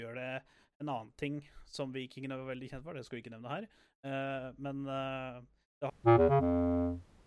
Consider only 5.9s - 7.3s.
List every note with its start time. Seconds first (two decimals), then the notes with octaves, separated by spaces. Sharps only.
6.06 A#2
6.18 E2
6.29 C#3
6.41 F2